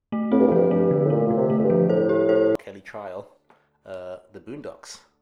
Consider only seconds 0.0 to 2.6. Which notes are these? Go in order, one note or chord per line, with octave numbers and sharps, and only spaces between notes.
A3
A2 C4
G2
F2
G2 F3
G2 A3
D3
A2
A#2 A3
A#2 D3
C3
A3
F2
G2
F3
A2 C5
G4
A2 C5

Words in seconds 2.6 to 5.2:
Kelly trial, uh, The Boondocks.